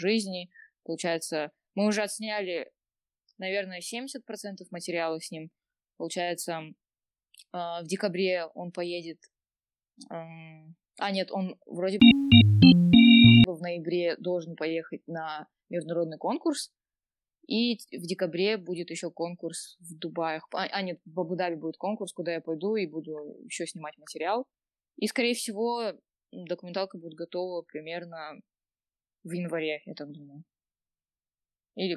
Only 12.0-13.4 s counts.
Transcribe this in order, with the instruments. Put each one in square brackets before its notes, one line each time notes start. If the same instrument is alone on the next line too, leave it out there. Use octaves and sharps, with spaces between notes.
[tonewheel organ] A#3 [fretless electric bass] C#4
[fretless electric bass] G#2 [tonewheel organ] A#3
[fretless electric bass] F3 [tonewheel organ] C4
[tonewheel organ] A#3 [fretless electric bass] C#4
[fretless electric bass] A#2